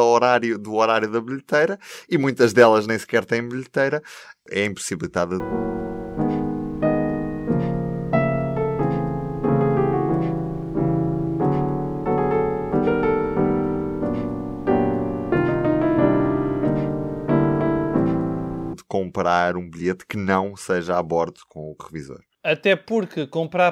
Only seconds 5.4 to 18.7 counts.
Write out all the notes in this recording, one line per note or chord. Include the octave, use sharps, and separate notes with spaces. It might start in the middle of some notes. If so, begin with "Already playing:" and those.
Already playing: A2 F#3 A#3 B4
A2 F#3 A#3
D#3 G#3 B3
D#3 G#3 B3 D#5
C#3 F3 A#3
C#3 F3 A#3 E5
A4
C#3 E3 A3 C4 G#4
C#3 E3 A3 C4 G#4
G#4
G4
F#4
C#3 E3 G3
C#3 E3 G3
D3 F#3 B3 G#4
D3 F#3 B3 A4
G#4
A4
D#3 G3 B3 A4
A#4
A4
D#3 G3 B3
A#2 F#3 B3 D4
A#2 F#3 B3 D4 G4
C3 D#3 G3 F4
D#4
D#4
E4
C3 D#3 G3 D4
D3 G3 A#3 D#4
D3 G3 A#3 E4
E4
A2 E3 G3 C4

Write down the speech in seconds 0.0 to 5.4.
horário, do horário da bilheteira, e muitas delas nem sequer têm bilheteira, é impossibilitada